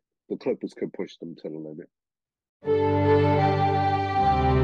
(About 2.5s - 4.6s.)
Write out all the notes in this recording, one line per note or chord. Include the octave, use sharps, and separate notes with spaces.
G2 D3 G3 D4 A4
A4
G4
D2 C3 G3 C4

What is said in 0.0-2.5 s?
the Clippers could push them to the limit.